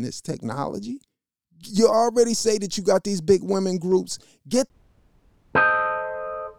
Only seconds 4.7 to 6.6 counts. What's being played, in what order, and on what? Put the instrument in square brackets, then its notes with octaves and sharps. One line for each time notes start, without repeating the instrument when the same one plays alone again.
[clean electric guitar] A4 C5 D#5